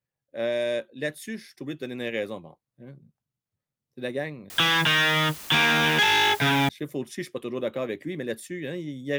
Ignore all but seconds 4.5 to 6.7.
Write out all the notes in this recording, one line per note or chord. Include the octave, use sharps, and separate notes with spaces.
E3
D#3
D#3 A#3
G#4 A5
C#3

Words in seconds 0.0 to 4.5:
Euh, là-dessus, je suis obligé de donner une raison. Bon, hein. C'est la gang.